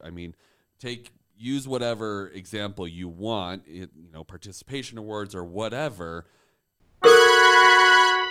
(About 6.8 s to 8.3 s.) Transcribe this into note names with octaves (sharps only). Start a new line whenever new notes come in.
F#4 A4 A#4 B5 E6 F#6 G#6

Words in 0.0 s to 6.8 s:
I mean, take use whatever example you want, it, you know, participation awards or whatever.